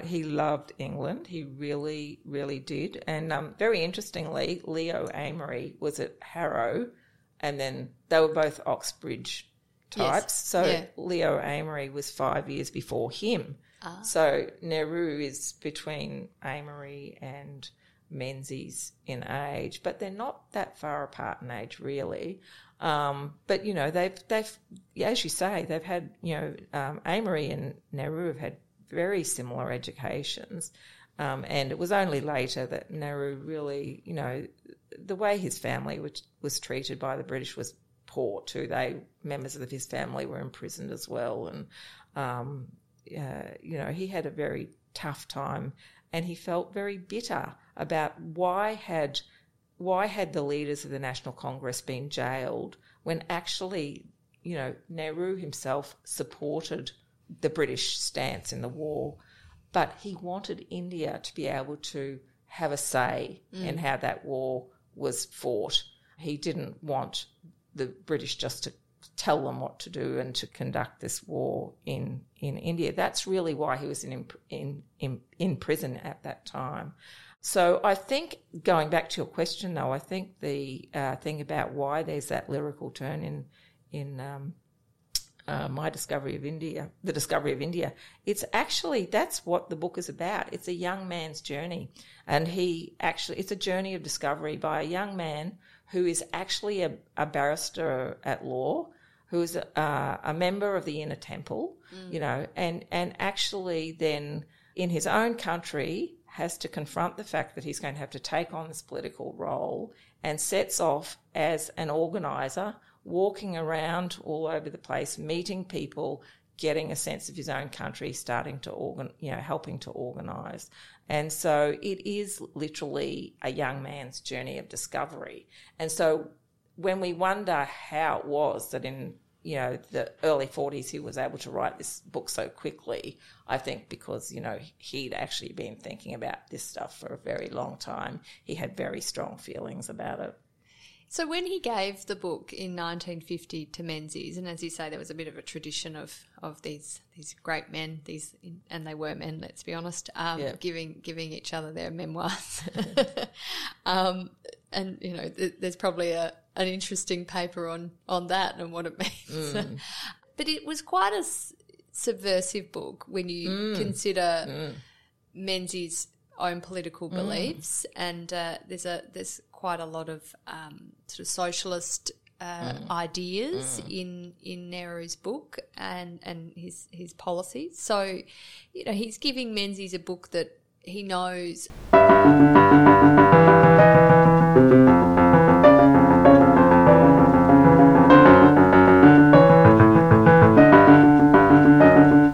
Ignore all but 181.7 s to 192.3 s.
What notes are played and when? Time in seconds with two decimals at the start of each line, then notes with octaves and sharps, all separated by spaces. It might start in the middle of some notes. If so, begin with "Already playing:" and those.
181.93 G2 E5
182.09 G2
182.25 D3
182.40 D3
182.55 G2
182.71 D3
182.86 G2
183.02 D3
183.17 G2
183.32 E3
183.47 G2
183.63 E3
183.78 E3 D#5
183.94 E3
184.09 E3
184.25 E3
184.41 E3
184.56 C3
184.71 C3
184.87 F2
185.02 F2
185.17 F2
185.33 E3
185.48 F2
185.64 C#3 D5
185.79 C#3
185.94 F2
186.10 F2
186.25 C#3 C#5
186.41 F2
186.56 F2 C5
186.71 F2
186.86 E3 D5
187.02 C#3
187.17 F2
187.33 F2
187.49 C#3
187.64 E3
187.79 C#3
187.95 F2
188.10 D3 C5
188.25 F#2
188.42 D3
188.57 F#2
188.73 F#2
188.87 F#2
189.03 D3
189.18 D3
189.33 E3 C#5
189.49 E3
189.65 A2
189.79 A2
189.95 E3
190.11 A2
190.26 E3
190.41 A2
190.57 D3 D#5
190.72 G2
190.87 D3
191.03 D3
191.19 D3
191.34 G2
191.50 D3
191.65 D3
191.80 F#2 D#5
191.96 D3
192.11 D3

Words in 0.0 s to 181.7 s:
He loved England. He really, really did. And um, very interestingly, Leo Amery was at Harrow, and then they were both Oxbridge types. Yes. So yeah. Leo Amery was five years before him. Ah. So Nehru is between Amery and Menzies in age, but they're not that far apart in age, really. Um, but you know, they've they've as you say, they've had you know, um, Amery and Nehru have had very similar educations. Um, and it was only later that Nehru really, you know, the way his family was, was treated by the British was poor too. They members of his family were imprisoned as well, and um, uh, you know, he had a very tough time, and he felt very bitter about why had why had the leaders of the National Congress been jailed when actually, you know, Nehru himself supported the British stance in the war, but he wanted India to be able to have a say mm. in how that war was fought. He didn't want the British just to tell them what to do and to conduct this war in in India. That's really why he was in in in, in prison at that time. So I think going back to your question though, I think the uh, thing about why there's that lyrical turn in in um, uh, my discovery of India, the discovery of India, it's actually that's what the book is about. It's a young man's journey, and he actually it's a journey of discovery by a young man who is actually a, a barrister at law, who is a, a member of the Inner Temple, mm. you know, and and actually then in his own country has to confront the fact that he's going to have to take on this political role and sets off as an organizer, walking around all over the place, meeting people, getting a sense of his own country, starting to organ, you know, helping to organize. And so it is literally a young man's journey of discovery. And so when we wonder how it was that in you know, the early 40s, he was able to write this book so quickly. I think because, you know, he'd actually been thinking about this stuff for a very long time. He had very strong feelings about it. So when he gave the book in 1950 to Menzies, and as you say, there was a bit of a tradition of, of these these great men, these and they were men, let's be honest, um, yeah. giving giving each other their memoirs. um, and you know, th- there's probably a an interesting paper on on that and what it means. Mm. but it was quite a s- subversive book when you mm. consider mm. Menzies' own political mm. beliefs, and uh, there's a there's quite a lot of um, sort of socialist uh, mm. ideas mm. in in Nehru's book and and his his policies. So, you know, he's giving Menzies a book that he knows.